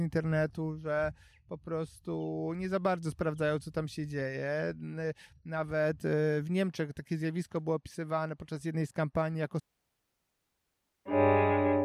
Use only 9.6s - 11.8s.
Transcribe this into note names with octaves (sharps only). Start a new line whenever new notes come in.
G2 G3 G#3 D4 C#5